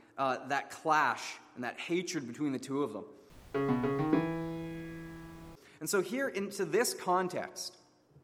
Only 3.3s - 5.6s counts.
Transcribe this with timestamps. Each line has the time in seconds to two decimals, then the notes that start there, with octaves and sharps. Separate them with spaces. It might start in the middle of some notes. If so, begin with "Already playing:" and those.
3.54 C#3
3.69 B2
3.83 C#3
3.99 D#3
4.13 E3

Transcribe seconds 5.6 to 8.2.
And so, here into this context,